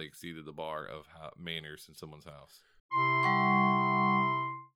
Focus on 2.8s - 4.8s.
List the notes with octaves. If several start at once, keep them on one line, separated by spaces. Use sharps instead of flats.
C3 E4 C6
G3 F#5 C#6